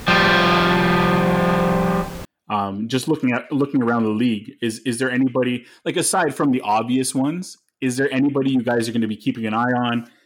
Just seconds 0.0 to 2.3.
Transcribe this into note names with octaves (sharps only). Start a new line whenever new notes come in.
F3 G3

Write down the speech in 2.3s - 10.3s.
um, just looking at looking around the league, is is there anybody like aside from the obvious ones? is there anybody you guys are going to be keeping an eye on?